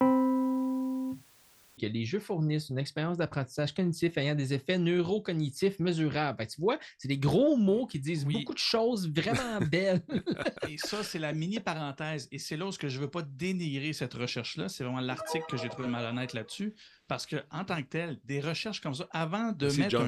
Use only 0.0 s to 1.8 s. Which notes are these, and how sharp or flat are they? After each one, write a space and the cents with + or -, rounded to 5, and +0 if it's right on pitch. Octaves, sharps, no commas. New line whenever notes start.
C4 -5 B5 +0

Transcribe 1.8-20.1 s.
que les jeux fournissent une expérience d'apprentissage cognitif ayant des effets neurocognitifs mesurables. Que tu vois, c'est des gros mots qui disent Oui. beaucoup de choses vraiment belles. Et ça, c'est la mini parenthèse. Et c'est là où ce que je ne veux pas dénigrer cette recherche-là. C'est vraiment l'article que j'ai trouvé malhonnête là-dessus. Parce que en tant que tel, des recherches comme ça, avant de mettre John.